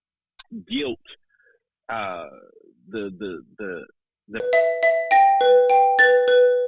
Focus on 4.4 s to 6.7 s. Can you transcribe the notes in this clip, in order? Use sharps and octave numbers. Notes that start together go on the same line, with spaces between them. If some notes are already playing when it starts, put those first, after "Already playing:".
Already playing: B4
E5
E5
G5 A#6
B4
G5
B4 A6
B4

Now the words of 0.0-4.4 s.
guilt uh, the the the the